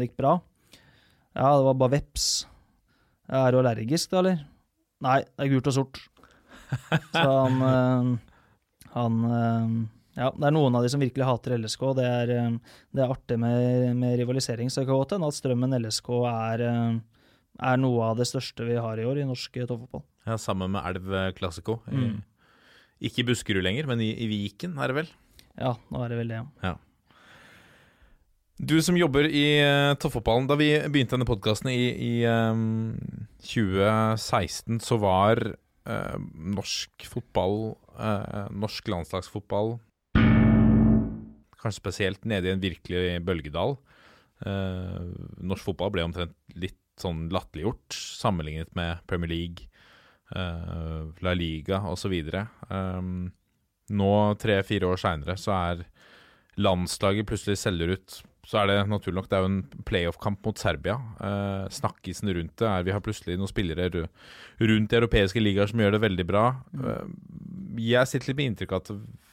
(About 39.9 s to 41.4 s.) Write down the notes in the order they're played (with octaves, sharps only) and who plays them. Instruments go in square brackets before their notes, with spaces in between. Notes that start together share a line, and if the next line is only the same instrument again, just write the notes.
[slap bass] A1 G2 B2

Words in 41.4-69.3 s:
kanskje spesielt nede i en virkelig bølgedal. Norsk fotball ble omtrent litt sånn latterliggjort sammenlignet med Premier League, La Liga osv. Um, nå, tre-fire år seinere, så er landslaget plutselig selger ut, så er det naturlig nok det er jo en playoff-kamp mot Serbia. Eh, snakkisen rundt det er vi har plutselig noen spillere rundt i europeiske ligaer som gjør det veldig bra. Eh, jeg sitter litt med inntrykk av at,